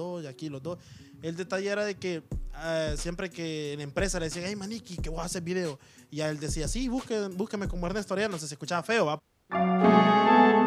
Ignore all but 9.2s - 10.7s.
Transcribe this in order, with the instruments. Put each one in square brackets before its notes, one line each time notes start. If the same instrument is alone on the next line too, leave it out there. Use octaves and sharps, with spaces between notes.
[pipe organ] F#3 [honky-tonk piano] F5 D6 A6
[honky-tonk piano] C3 G#3 A3 [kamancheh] G#4
[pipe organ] B3 A4 A5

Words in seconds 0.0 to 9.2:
dos y aquí los dos. El detalle era de que eh, siempre que en empresa le decían, hey Maniki, que vos haces video, y a él decía, sí, busque, búsqueme como Ernesto Ariano, se escuchaba feo, ¿va?